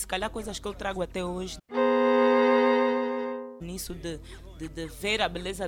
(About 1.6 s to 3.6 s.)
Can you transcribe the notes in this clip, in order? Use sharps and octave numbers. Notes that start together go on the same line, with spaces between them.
B3 G#4 C5 A#5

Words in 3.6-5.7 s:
nisso de, de, de ver a beleza